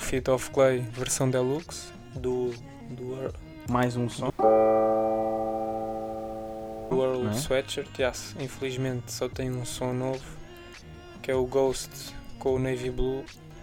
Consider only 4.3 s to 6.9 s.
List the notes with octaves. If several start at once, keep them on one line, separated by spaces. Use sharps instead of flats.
A2 G4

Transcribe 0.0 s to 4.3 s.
o Fit of Clay versão deluxe do, do, Earl- mais um som?